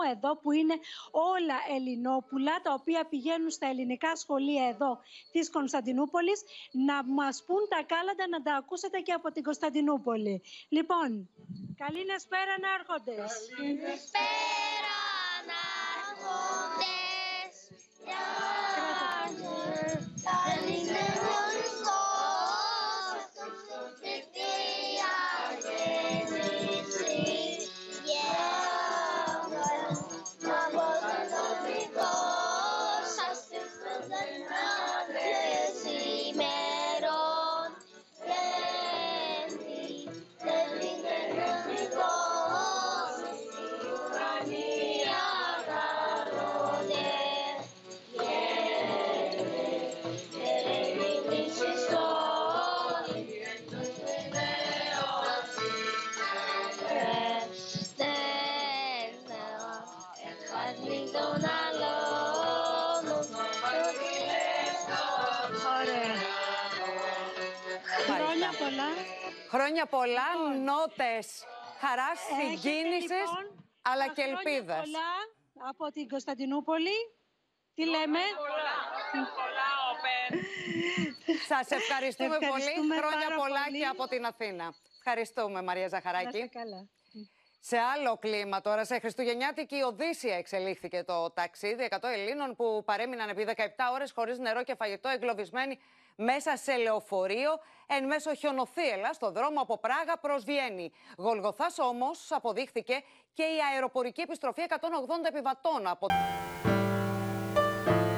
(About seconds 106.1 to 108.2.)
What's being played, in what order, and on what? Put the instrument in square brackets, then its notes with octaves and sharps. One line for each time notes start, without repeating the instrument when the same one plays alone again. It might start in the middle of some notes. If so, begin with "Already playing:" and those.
Already playing: [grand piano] F2 G5
A2 G3
D5
A2 F3 D#5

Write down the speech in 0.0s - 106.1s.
εδώ που είναι όλα Ελληνόπουλα τα οποία πηγαίνουν στα ελληνικά σχολεία εδώ της Κωνσταντινούπολης να μας πούν τα κάλαντα να τα ακούσετε και από την Κωνσταντινούπολη. Λοιπόν, καλή νεσπέρα να έρχονται. Καλησπέρα ανάρχοντες. Χρόνια Χρόνια πολλά, νότες χαράς, Έχετε, συγκίνησης, λοιπόν, αλλά τα και χρόνια ελπίδας. πολλά από την Κωνσταντινούπολη. Τι λέμε; Σας ευχαριστούμε, πολύ. Ευχαριστούμε Χρόνια πάρα πολλά πολύ. και από την Αθήνα. Ευχαριστούμε, Μαρία Να Ζαχαράκη. είστε καλά. Σε άλλο κλίμα τώρα, σε Χριστουγεννιάτικη Οδύσσια εξελίχθηκε το ταξίδι 100 Ελλήνων που παρέμειναν επί 17 ώρες χωρίς νερό και φαγητό εγκλωβισμένοι μέσα σε λεωφορείο εν μέσω χιονοθύελα στο δρόμο από Πράγα προς Βιέννη. Γολγοθάς όμως αποδείχθηκε και η αεροπορική επιστροφή 180 επιβατών από